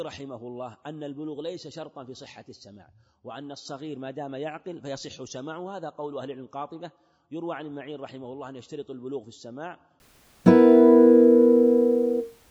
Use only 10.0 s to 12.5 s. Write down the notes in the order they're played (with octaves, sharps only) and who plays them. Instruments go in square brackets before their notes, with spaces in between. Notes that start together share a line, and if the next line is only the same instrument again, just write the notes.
[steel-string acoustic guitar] B3 E4 A#4 B4